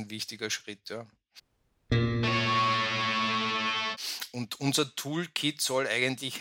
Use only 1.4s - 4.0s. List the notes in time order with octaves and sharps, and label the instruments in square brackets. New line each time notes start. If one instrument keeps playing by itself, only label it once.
[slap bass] A#2
[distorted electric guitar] A3 C#5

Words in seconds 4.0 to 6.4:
Und unser Toolkit soll eigentlich